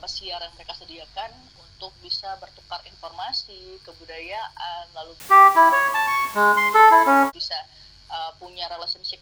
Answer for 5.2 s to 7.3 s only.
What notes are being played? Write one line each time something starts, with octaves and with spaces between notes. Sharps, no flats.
G4
E4
C#5
A5
C#6
G#3
C6
A4
E4
C#4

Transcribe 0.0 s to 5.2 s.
pesiar yang mereka sediakan untuk bisa bertukar informasi, kebudayaan, lalu